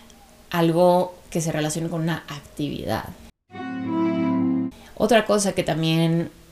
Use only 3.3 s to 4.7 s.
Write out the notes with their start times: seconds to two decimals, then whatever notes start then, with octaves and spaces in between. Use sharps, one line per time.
3.51 A2 F#3 C4 F#4
3.88 E4